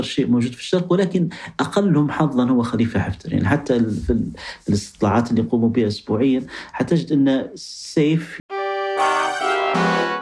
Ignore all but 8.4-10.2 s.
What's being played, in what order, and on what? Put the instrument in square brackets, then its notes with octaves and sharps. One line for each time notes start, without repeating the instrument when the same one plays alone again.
[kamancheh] G4 D5
[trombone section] C3 D#3 [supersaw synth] F#5 G5 G6
[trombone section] G#1 [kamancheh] G4 [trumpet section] E5 F5
[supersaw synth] F3 G#3 B3 [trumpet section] C#4 F#4 B4